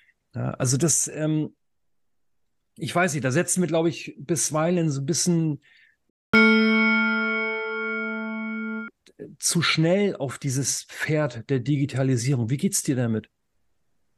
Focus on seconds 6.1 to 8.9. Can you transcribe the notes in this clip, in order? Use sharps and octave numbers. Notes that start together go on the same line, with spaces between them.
A3 F6 C#7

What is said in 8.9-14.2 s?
zu schnell auf dieses Pferd der Digitalisierung. Wie geht's dir damit?